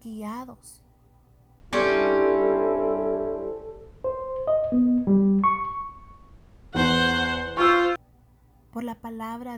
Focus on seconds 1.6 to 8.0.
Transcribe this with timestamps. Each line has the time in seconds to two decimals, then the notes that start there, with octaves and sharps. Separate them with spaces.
1.73 G2 G3 C4 C#4 E4 A4
4.04 C5
4.48 D#5
4.72 B3
5.07 G3
5.44 C#6
6.74 E2 C5 F#5
7.57 F4 C5 C#6 E6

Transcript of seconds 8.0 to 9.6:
por la palabra